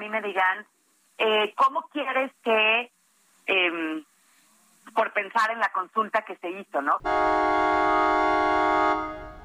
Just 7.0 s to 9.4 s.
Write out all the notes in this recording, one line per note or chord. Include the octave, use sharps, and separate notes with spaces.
D#4 F#4 G#4 F5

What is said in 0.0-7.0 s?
mí me digan, eh, ¿cómo quieres que eh, por pensar en la consulta que se hizo, ¿no?